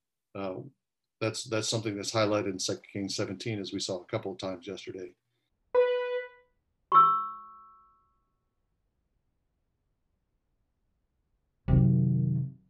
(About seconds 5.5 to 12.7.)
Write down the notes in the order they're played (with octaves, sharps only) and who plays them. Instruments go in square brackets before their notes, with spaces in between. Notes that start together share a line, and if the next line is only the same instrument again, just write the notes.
[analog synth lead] B4
[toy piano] C#6 E6
[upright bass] F#2 D#3 [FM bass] C3